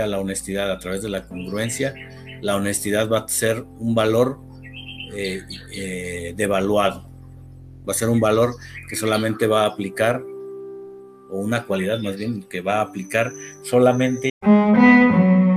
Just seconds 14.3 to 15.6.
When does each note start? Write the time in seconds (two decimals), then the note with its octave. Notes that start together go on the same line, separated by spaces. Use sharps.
14.44 G#3
14.77 B3
15.14 F#3